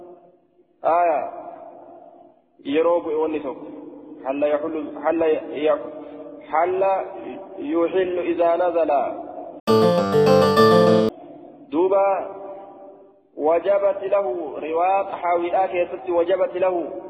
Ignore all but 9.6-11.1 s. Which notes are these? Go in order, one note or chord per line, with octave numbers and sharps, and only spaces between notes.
A2 D4
F3
G2
D3
G2 C4
D3 D4
A2 D4 D5
F3
A2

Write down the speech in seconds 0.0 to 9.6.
aya yeroo bu'e wanni tokko halla yahullu halla halla yuhillu idaa nazala